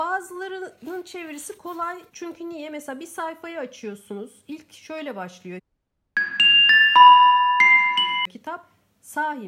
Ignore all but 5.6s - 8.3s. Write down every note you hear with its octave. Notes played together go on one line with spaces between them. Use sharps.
G#6
F7
A6
B5
C7
F#7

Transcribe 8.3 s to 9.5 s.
kitap. Sahi